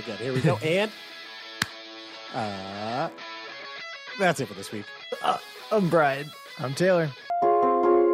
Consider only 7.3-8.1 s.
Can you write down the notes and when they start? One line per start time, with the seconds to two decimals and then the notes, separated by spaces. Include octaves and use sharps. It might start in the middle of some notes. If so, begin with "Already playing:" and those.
Already playing: F5
7.42 F4 G#4 C#5
7.62 C4
7.83 F4 G#4 C#5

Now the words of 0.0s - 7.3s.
again. Here we go. And uh, that's it for this week. I'm Brian. I'm Taylor.